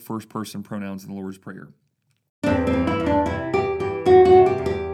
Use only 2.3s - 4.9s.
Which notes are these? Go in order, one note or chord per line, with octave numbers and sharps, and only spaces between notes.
D4
E2 C4
C4
E3
E4
E2
D4
C3 E4
E2 G4
E3 G4
E2 F#4
F#4
C3
G4
E2
G4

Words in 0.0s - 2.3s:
first person pronouns in the Lord's Prayer.